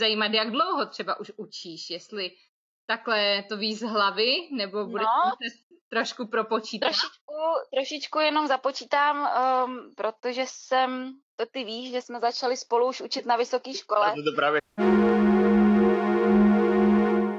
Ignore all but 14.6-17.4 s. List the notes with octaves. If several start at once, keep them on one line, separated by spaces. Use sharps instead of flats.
G#3 F4 F#4 A#4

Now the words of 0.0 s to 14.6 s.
zajímat, jak dlouho třeba už učíš, jestli takhle to ví z hlavy, nebo bude No. trošku propočítat? Trošičku, trošičku jenom započítám, um, protože jsem, to ty víš, že jsme začali spolu už učit na vysoké škole, Já to, to právě